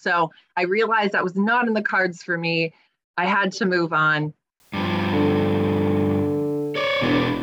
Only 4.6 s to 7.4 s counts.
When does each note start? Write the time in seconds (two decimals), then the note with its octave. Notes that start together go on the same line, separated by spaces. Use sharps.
4.73 G2 F3
5.14 D3
6.76 C#5 D5
7.01 E1 B2 D4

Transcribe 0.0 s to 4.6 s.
So I realized that was not in the cards for me. I had to move on.